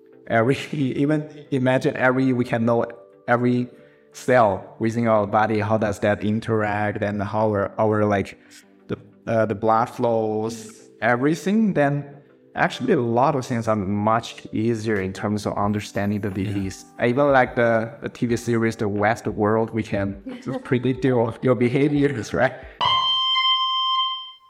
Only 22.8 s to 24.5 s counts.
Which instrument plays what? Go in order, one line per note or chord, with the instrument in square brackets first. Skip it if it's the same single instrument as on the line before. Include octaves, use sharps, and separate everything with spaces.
[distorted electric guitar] B5 C6